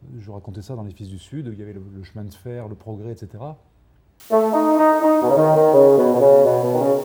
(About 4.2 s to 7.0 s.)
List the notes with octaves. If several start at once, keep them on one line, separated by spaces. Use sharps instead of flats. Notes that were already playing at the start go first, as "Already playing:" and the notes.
A3
D#4
D#4
D#4
B2
C#3
D#3
D#3
C#3
B2
B2
C#3
B2
B2
D#3
C#3